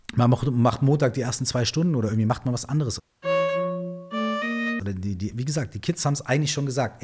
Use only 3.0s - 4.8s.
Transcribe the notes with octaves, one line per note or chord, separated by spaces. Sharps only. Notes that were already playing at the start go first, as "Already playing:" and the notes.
E3 C#5
F3
A3 D5
A#3 D#5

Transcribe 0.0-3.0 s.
man macht, macht, Montag die ersten zwei Stunden oder irgendwie macht man was anderes.